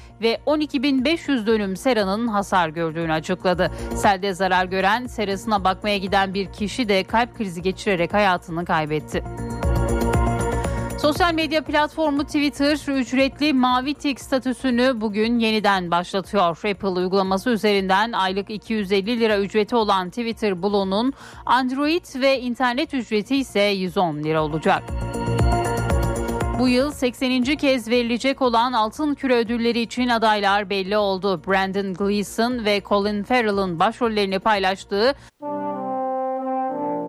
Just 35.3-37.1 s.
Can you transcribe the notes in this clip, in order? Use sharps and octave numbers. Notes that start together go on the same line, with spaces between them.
C3 G3 C4 D4
C4
C4
C3 F3 A#3 D4